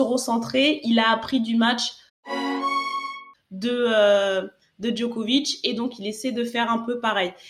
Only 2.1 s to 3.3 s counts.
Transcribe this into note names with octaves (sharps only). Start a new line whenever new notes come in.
A#3 C#4 F#4 B5
C#6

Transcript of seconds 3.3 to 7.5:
de de Djokovic et donc il essaie de faire un peu pareil.